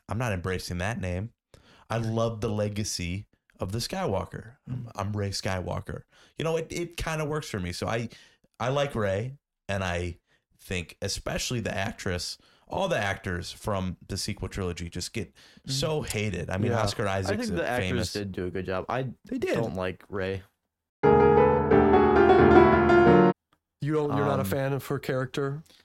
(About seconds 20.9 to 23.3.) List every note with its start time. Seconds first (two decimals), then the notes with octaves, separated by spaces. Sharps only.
21.03 E1 D2 D3 G#4 A#4
21.20 G#4 A#4
21.37 A4 B4
21.71 E1 D2 D3 G4 A4
21.93 F#4 G#4
22.16 F4 G4
22.29 F#4
22.38 E1 D2 D3 F4 G4
22.51 F4
22.55 E4 F#4
22.72 F4
22.89 F4
23.06 D3 F#3 A#3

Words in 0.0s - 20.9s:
I'm not embracing that name. I love the legacy of the Skywalker. I'm, I'm Rey Skywalker. You know, it, it kind of works for me. So I I like Rey, and I think especially the actress, all the actors from the sequel trilogy just get so hated. I mean, Yeah. Oscar I think the actors famous. did do a good job. I They did. don't like Rey.